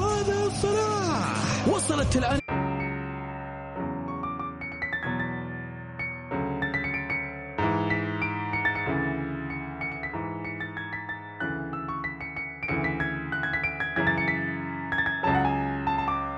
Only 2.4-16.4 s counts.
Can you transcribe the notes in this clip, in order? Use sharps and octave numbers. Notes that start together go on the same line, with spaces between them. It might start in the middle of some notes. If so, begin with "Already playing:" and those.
Already playing: D7
C#2 C#3 F#3
C#7
E2 C#3 F#3
C#6
D6
D6
C#7
C#7
B6
A6
E2 B2 F#3 G#6
A6
C#7
D2 C#3 F#3
A6
B6
C#7
D7
C#7
G#2 E3
B6
D7
C#7
A6
C#7
D2 C#3 E3
C#7
C#7
C#7
B6
G#2 E3
C#7
A6
G#6
B6
A6
D2 C#3 E3 F#6
E6
C#6
B6
C#7
C#7
D7
D2 C#3 E3 C#7
B6
G#6
F#6
G#6
B6
D7
G#6
F#2 C#3 E3 G#6
A6
C#7
B6
G#6
A6
G#6
C#2 C#3 F#3 A5
F#5
G#5
A5
A5
D6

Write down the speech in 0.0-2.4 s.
هذا صلاح؟ وصلت الآن